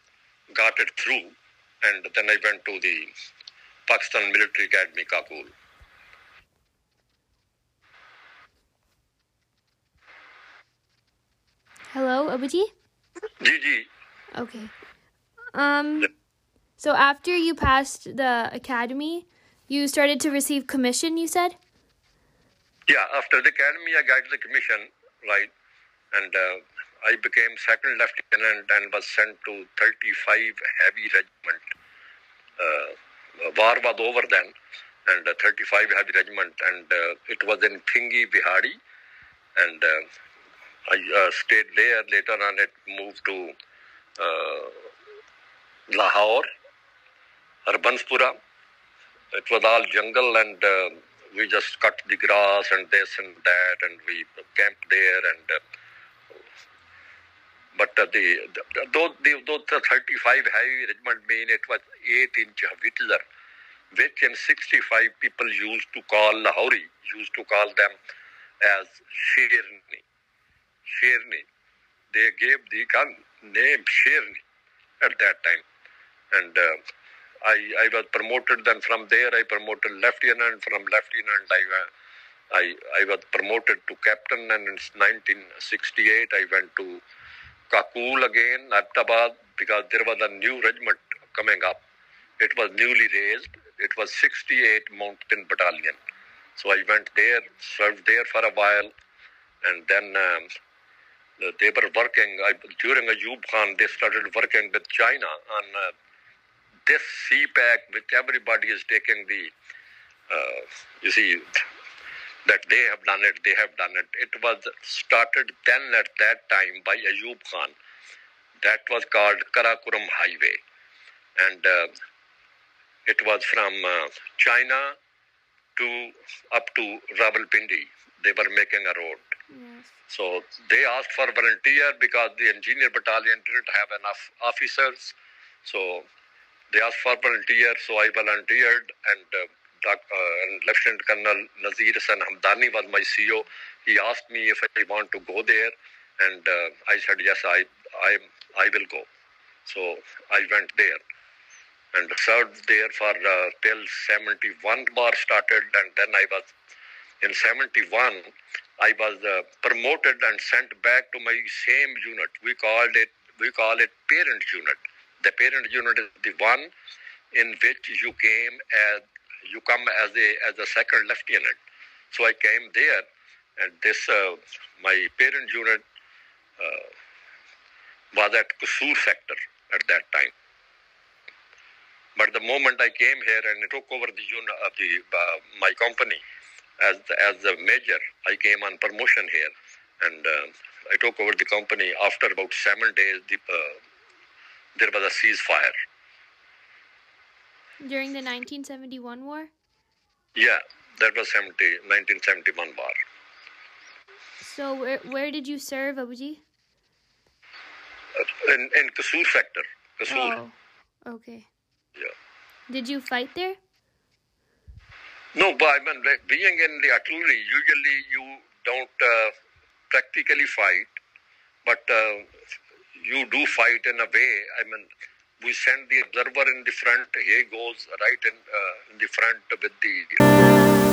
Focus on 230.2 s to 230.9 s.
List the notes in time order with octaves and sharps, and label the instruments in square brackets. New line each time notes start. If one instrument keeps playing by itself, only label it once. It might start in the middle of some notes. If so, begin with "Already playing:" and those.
Already playing: [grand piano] C2 C3 G3 A#3 [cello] D4
[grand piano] C3 G3 A#3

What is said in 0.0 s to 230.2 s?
got it through and then I went to the Pakistan Military Academy, Kakul. Hello, Abuji? Gigi. Okay. Um, so after you passed the academy, you started to receive commission, you said? Yeah, after the academy, I got the commission, right, and uh, I became second lieutenant and was sent to 35 heavy regiment. Uh, war was over then, and uh, 35 heavy regiment, and uh, it was in Thingi, Bihari, and uh, I uh, stayed there. Later on, it moved to uh, Lahore, Harbanspura. It was all jungle, and uh, we just cut the grass and this and that, and we camped there. And uh, but uh, the, the though the, the 35 heavy regiment mean it was eight inch Hitler, which in 65 people used to call Lahori, used to call them as Sherni. Sherni. They gave the gun name Sherni at that time. And uh, I, I was promoted then from there I promoted lieutenant from lieutenant I, I, I was promoted to captain and in 1968 I went to Kakul again, Abbottabad because there was a new regiment coming up. It was newly raised. It was 68 Mountain Battalion. So I went there, served there for a while, and then um, they were working I, during Ayub Khan. They started working with China on uh, this CPEC, which everybody is taking the. Uh, you see, that they have done it, they have done it. It was started then at that time by Ayub Khan. That was called Karakoram Highway, and uh, it was from uh, China to up to Rawalpindi. They were making a road. Yes. So they asked for volunteer because the engineer battalion didn't have enough officers. So they asked for volunteer. So I volunteered, and, uh, uh, and Lieutenant Colonel Nazir Hassan Hamdani was my CEO. He asked me if I want to go there, and uh, I said yes, I I I will go. So I went there and served there for uh, till 71 war started, and then I was in 71 i was uh, promoted and sent back to my same unit. We called it we call it parent unit. The parent unit is the one in which you came as you come as a as a second lieutenant. So i came there and this uh, my parent unit uh, was at Kasur sector at that time. But the moment I came here and took over the unit of the uh, my company as as a major, I came on promotion here, and uh, I took over the company. After about seven days, the, uh, there was a ceasefire. During the 1971 war? Yeah, that was 70, 1971 war. So where where did you serve, Abuji? Uh, in in Kasur sector, Kasur. Oh, okay. Yeah. Did you fight there? No, but I mean, being in the artillery, usually you don't uh, practically fight, but uh, you do fight in a way. I mean, we send the observer in the front. He goes right in, uh, in the front with the